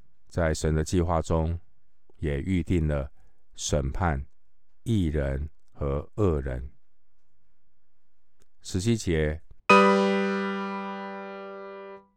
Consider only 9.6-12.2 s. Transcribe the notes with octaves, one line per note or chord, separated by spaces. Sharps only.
G3 B4 B5 D#6 D#7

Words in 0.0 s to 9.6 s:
在神的计划中，也预定了审判义人和恶人。十七节，